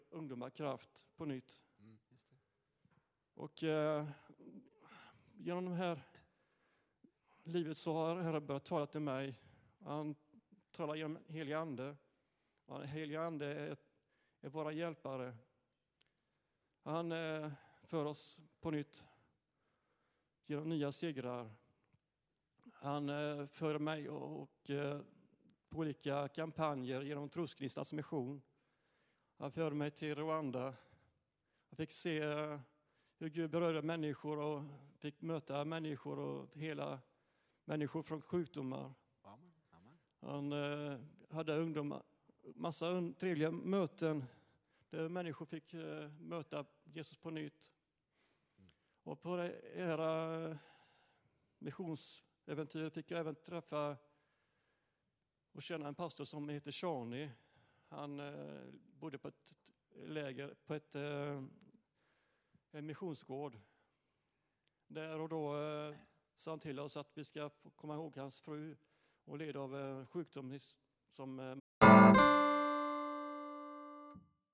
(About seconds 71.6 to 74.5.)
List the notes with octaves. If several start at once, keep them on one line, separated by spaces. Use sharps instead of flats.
A2 C3 G3
D4 C5